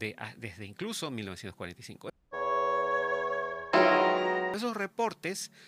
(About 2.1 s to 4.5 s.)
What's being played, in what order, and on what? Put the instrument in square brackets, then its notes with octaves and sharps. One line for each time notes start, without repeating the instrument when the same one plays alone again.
[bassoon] E2 [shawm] C#5
[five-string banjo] D#3 E4 F4 [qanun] F#3 G#3 [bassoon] B3 [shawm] A#5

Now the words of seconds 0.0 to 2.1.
ah, desde incluso 1945.